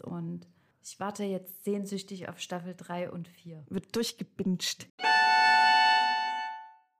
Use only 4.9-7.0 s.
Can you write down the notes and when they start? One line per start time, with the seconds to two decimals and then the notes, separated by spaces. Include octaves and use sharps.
5.01 F#5 A5